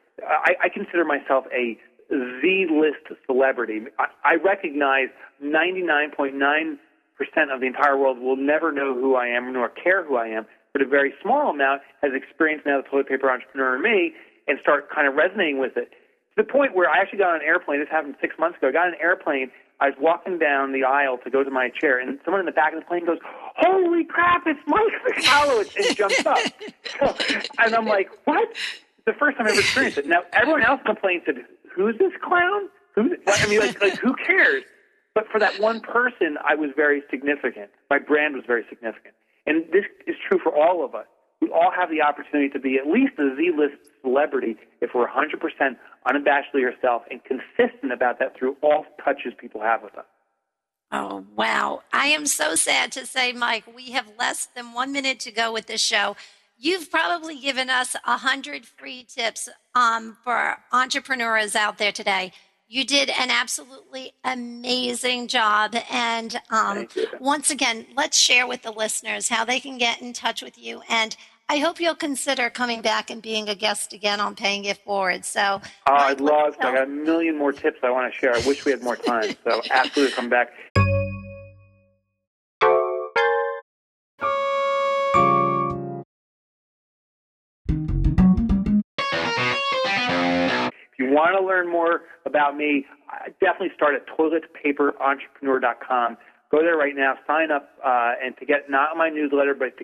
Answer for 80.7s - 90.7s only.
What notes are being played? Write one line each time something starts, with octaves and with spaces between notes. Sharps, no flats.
G#1 G2 C#5 D#7
F#4 A4 C5 E5 C#6 D6
A#4 C#5 G#5 C6 G6 A6
C#5 D6 F6
C#3 F3 G3 C#6 D6
D#3
F#1
D#3
F#3
A#3
G3
G#3
C#5
E2
A#4
B2
C#5
C5
G3
B3
F2
B1